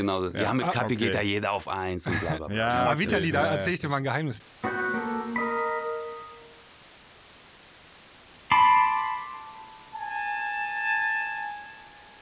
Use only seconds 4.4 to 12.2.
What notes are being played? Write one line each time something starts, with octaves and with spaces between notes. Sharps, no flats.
B3 F#4 C#5 F#5 G6
A#3 A4
A#4 D#5 B5
A5 B5 C6 D6
G#5 A5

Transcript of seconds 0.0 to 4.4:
Danke, genau. Ja, mit Kapi okay. geht da jeder auf eins und bla bla bla. Ja, Aber Vitali, da ja, ja. erzähle ich dir mal ein Geheimnis.